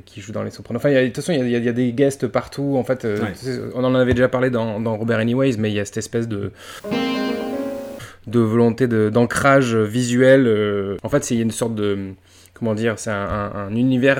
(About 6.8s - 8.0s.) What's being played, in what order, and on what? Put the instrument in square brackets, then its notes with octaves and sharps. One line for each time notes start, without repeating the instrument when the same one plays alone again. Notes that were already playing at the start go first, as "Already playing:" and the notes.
[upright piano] G#3
[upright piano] A#3 [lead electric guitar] C4
[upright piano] G#3
A#3
C4
C#4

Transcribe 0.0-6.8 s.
qui joue dans Les Sopranos. Enfin, il y a- de toute façon, il y, a, il y des guests partout. En fait, Ouais. on en avait déjà parlé dans, dans Robert Anyways, mais il y a cette espèce de,